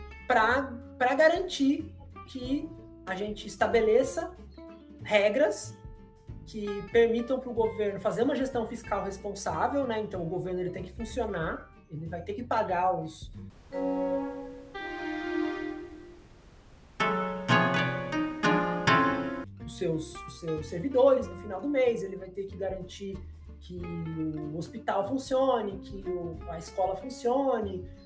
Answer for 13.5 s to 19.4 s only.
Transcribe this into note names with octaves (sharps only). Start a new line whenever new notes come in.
F#3 C#4 B4 C#5
D#4 F4 G4
F#3 G#3 A4 E5
C3 F3 B3 G#4 C#5
B4 C#5 D5
D#4
F3 G#3 D4 F4 G#4
C4 C#4 E4 F4 A4 B4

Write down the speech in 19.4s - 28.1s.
os, seus, os seus servidores no final do mês, ele vai ter que garantir que o hospital funcione, que o, a escola funcione,